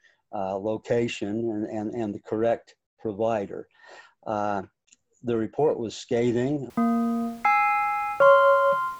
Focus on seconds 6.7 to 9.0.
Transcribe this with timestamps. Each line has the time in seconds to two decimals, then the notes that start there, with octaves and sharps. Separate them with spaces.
6.77 A#3
7.45 G#5 E6 C7
8.20 C#5 C6 F6